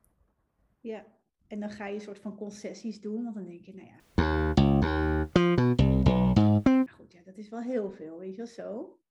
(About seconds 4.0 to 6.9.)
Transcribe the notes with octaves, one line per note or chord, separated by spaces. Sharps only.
D#2
C#2
D#2
F3
B2
C2
B1
G#2
C4